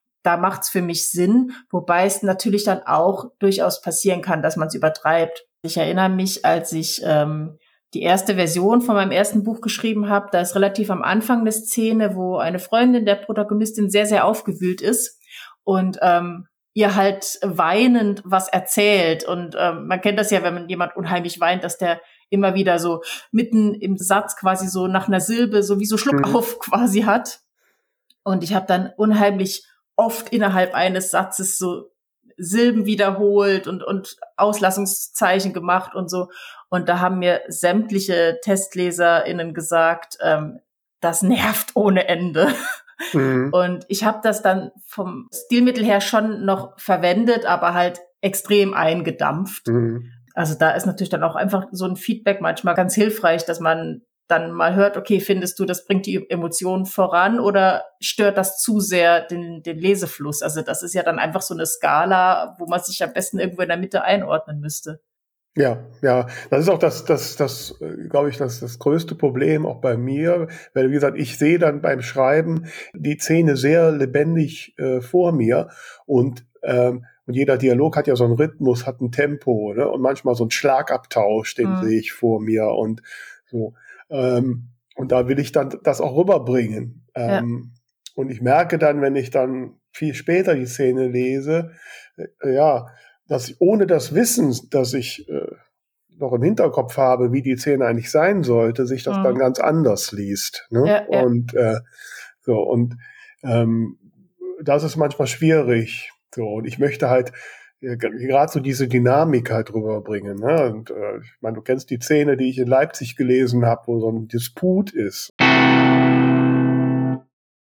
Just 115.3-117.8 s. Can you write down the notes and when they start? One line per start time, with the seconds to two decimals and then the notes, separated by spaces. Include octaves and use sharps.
115.41 C3 E3 A3 E4 F#4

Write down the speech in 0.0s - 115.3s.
da macht's für mich Sinn, wobei es natürlich dann auch durchaus passieren kann, dass man es übertreibt. Ich erinnere mich, als ich ähm, die erste Version von meinem ersten Buch geschrieben habe, da ist relativ am Anfang eine Szene, wo eine Freundin der Protagonistin sehr, sehr aufgewühlt ist und ähm, ihr halt weinend was erzählt. Und ähm, man kennt das ja, wenn man jemand unheimlich weint, dass der immer wieder so mitten im Satz quasi so nach einer Silbe so wie so Schluck mhm. auf quasi hat. Und ich habe dann unheimlich oft innerhalb eines Satzes so Silben wiederholt und, und Auslassungszeichen gemacht und so. Und da haben mir sämtliche TestleserInnen gesagt, ähm, das nervt ohne Ende. Mhm. Und ich habe das dann vom Stilmittel her schon noch verwendet, aber halt extrem eingedampft. Mhm. Also da ist natürlich dann auch einfach so ein Feedback manchmal ganz hilfreich, dass man dann mal hört, okay, findest du, das bringt die Emotionen voran oder stört das zu sehr den, den Lesefluss? Also das ist ja dann einfach so eine Skala, wo man sich am besten irgendwo in der Mitte einordnen müsste. Ja, ja, das ist auch das, das, das, äh, glaube ich, das, das größte Problem auch bei mir, weil wie gesagt, ich sehe dann beim Schreiben die Szene sehr lebendig äh, vor mir und ähm, und jeder Dialog hat ja so einen Rhythmus, hat ein Tempo, ne? Und manchmal so ein Schlagabtausch, den mhm. sehe ich vor mir und so. Ähm, und da will ich dann das auch rüberbringen. Ähm, ja. Und ich merke dann, wenn ich dann viel später die Szene lese, äh, ja, dass ich ohne das Wissen, dass ich äh, noch im Hinterkopf habe, wie die Szene eigentlich sein sollte, sich das mhm. dann ganz anders liest. Ne? Ja. Und äh, so und ähm, das ist manchmal schwierig. So und ich möchte halt gerade so diese Dynamik halt rüberbringen. Ne? Und äh, ich meine, du kennst die Szene, die ich in Leipzig gelesen habe, wo so ein Disput ist.